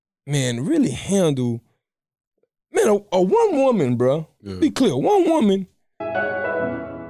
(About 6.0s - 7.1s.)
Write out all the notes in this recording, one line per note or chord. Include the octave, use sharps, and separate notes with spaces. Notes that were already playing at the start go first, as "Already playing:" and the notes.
Already playing: E5 G#5
C#5 F#5
B4 E5
E2 E3 C#4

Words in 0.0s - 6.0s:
man, really handle, man, a, a one woman, bro. Yeah. Be clear, one woman